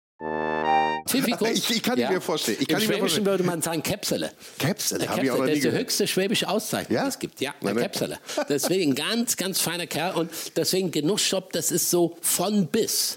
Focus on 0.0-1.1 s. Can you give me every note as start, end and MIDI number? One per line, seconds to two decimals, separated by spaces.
0.21 0.95 39
0.21 0.63 81
0.63 0.93 79
0.63 0.96 82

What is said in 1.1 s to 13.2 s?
ist ein Pfiffikus. Ich, ich kann ja. mir vorstellen. Ich Im Schwäbischen würde man sagen Käpsele. Käpsele, habe ich auch Das ist die höchste schwäbische Auszeichnung, ja? die es gibt. Ja, eine Käpsele. Deswegen ganz, ganz feiner Kerl und deswegen Genussshop, das ist so von bis.